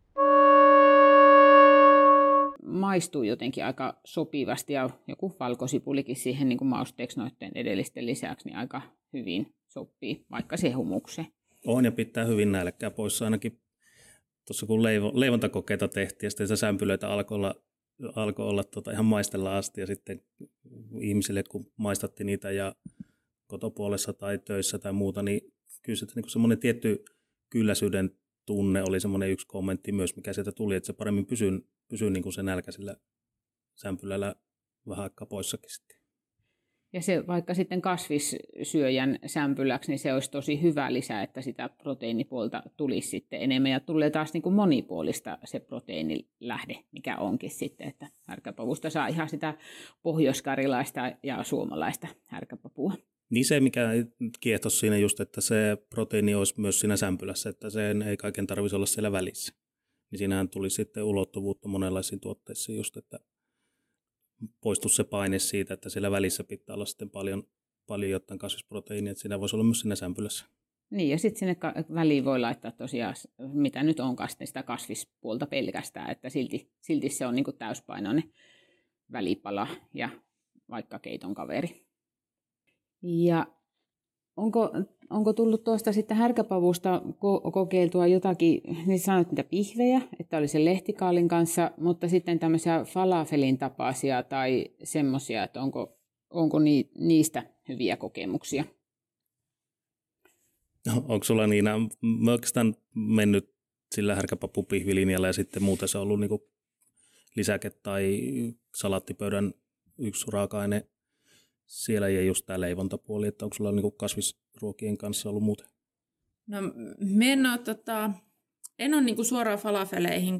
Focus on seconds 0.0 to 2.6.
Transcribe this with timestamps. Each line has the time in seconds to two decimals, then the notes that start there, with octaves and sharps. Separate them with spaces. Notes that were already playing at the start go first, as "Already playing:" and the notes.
0.18 D4 C#5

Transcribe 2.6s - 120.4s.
maistuu jotenkin aika sopivasti ja joku valkosipulikin siihen niin kuin mausteeksi noiden edellisten lisäksi niin aika hyvin sopii, vaikka se humukseen. On ja pitää hyvin nälkää poissa ainakin tuossa kun leivo, leivontakokeita tehtiin ja sitten sämpylöitä alkoi olla alkoi olla tota ihan maistella asti ja sitten ihmisille, kun maistatti niitä ja kotopuolessa tai töissä tai muuta, niin kyllä se niin semmoinen tietty kylläisyyden tunne oli semmoinen yksi kommentti myös, mikä sieltä tuli, että se paremmin pysyy, pysyy niin kuin se nälkä sillä sämpylällä vähän aikaa poissakin sitten. Ja se vaikka sitten kasvissyöjän sämpyläksi, niin se olisi tosi hyvä lisä, että sitä proteiinipuolta tulisi sitten enemmän. Ja tulee taas niin kuin monipuolista se proteiinilähde, mikä onkin sitten, että härkäpavusta saa ihan sitä pohjoiskarilaista ja suomalaista härkäpapua. Niin se, mikä kiehtosi siinä just, että se proteiini olisi myös siinä sämpylässä, että sen ei kaiken tarvitsisi olla siellä välissä. Niin siinähän tuli sitten ulottuvuutta monenlaisiin tuotteisiin just, että poistu se paine siitä, että siellä välissä pitää olla sitten paljon, paljon jotain kasvisproteiinia, että siinä voisi olla myös siinä sämpylässä. Niin, ja sitten sinne väliin voi laittaa tosiaan, mitä nyt sitten sitä kasvispuolta pelkästään, että silti, silti se on niin täyspainoinen välipala ja vaikka keiton kaveri. Ja onko, onko tullut tuosta sitten härkäpavusta ko- kokeiltua jotakin, niin sanoit niitä pihvejä, että oli sen lehtikaalin kanssa, mutta sitten tämmöisiä falafelin tapaisia tai semmoisia, että onko, onko ni, niistä hyviä kokemuksia? No, onko sulla Niina, mä oikeastaan mennyt sillä härkäpapupihvilinjalla ja sitten muuten se on ollut niinku lisäke tai salaattipöydän yksi raaka-aine siellä ja just tämä leivontapuoli, että onko sulla niinku kasvisruokien kanssa ollut muuten? No me en ole, tota, en ole niinku suoraan falafeleihin